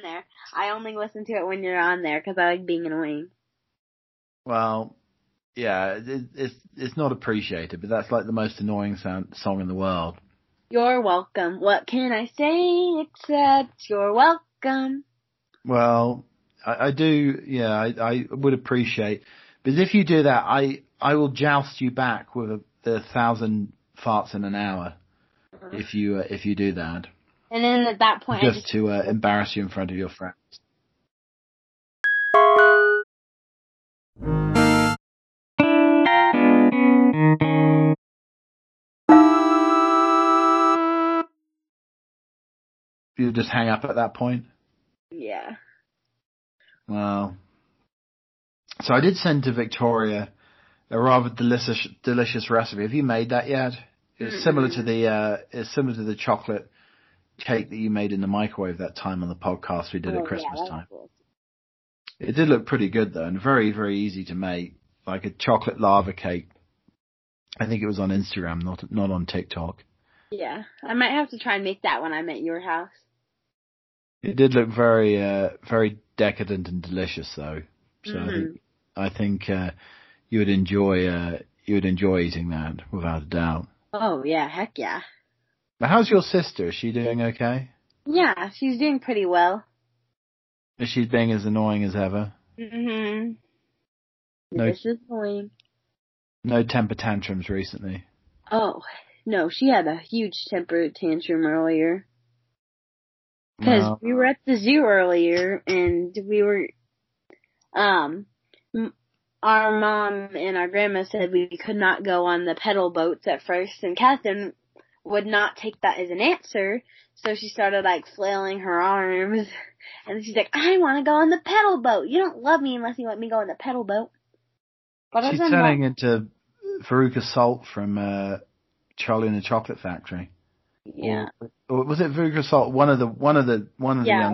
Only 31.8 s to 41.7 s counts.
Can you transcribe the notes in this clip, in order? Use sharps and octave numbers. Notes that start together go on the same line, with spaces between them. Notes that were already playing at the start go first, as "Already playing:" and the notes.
G#6
G#4 E5 F5 C6 C#6
G#4 F#6
G#1 D#3
A#3 D#4 A4 F5
D4 E4
F4 F5 G5 A#5
G#3 B3 D4 F4
B3 C#4
D#3
D#3 C#4
D#4 E4 G4 F5 E6